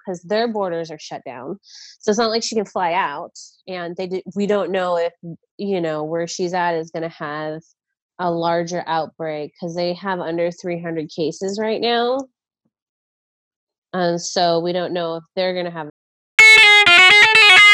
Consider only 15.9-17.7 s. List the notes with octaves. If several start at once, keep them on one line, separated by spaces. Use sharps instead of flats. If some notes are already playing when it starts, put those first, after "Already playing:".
A4
A4
G#4
F4
F#4
G#4
A4
A4
G#4
F#4
G#4